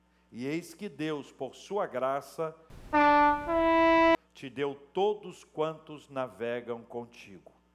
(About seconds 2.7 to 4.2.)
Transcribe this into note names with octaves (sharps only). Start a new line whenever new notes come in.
D4
E4